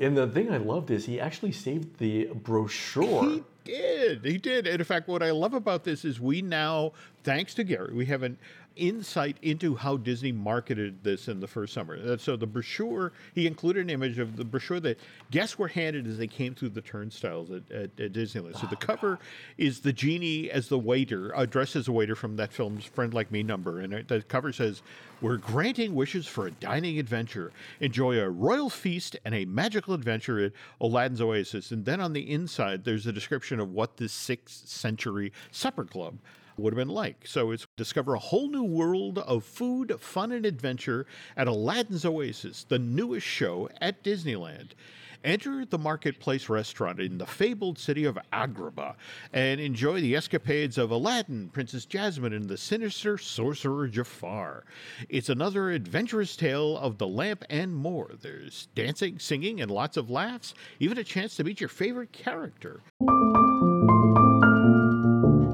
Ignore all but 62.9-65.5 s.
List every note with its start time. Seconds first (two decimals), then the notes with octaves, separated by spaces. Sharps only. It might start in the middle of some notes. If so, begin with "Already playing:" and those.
63.00 C4
63.08 D6
63.21 A3
63.35 D6
63.41 C4
63.61 F3
63.81 A2
63.89 C6
64.02 A2
64.16 D6
64.22 C4
64.42 A3 F6
64.62 A#2
64.83 A#2
65.03 A#2
65.23 D2